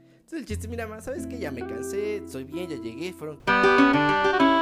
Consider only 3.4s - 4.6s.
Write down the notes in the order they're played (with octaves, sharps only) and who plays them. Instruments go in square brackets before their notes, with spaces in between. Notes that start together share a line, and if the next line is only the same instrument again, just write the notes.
[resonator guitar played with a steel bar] G3 [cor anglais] B3
[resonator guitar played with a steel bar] G4
C#4
[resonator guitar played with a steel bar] D3 [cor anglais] D4
[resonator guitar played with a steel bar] G3
G4
[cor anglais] F#4
[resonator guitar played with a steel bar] C#4 [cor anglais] E4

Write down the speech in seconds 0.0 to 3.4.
Entonces el chiste, mira, mamá, ¿sabes que Ya me cansé, soy bien, ya llegué, fueron